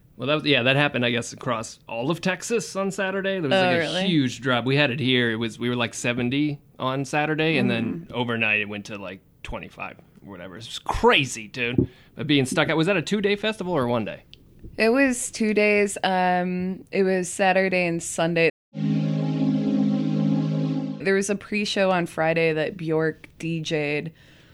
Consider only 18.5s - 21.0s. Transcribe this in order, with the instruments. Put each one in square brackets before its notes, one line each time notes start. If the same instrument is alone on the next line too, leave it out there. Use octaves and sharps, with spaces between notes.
[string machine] D#3 G#3 C4 C#4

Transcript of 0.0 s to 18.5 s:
Well, that was, yeah, that happened, I guess, across all of Texas on Saturday. There was Oh, like a really? huge drop. We had it here. It was we were like 70 on Saturday, and then Mm. overnight it went to like 25 or whatever. It's just crazy, dude. But being stuck out was that a two day festival or one day? It was two days. Um, it was Saturday and Sunday.